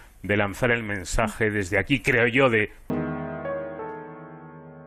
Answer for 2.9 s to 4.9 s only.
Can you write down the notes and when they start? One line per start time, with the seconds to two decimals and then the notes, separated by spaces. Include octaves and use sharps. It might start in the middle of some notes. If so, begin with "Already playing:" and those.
Already playing: E2 D#3 G#3 B3 E5
3.45 C#5
3.79 A4